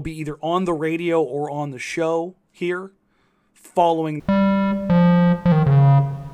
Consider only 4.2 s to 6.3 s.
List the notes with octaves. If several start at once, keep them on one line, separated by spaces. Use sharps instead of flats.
G3
F3
F3
D#3
C#3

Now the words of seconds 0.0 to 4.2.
be either on the radio or on the show here, following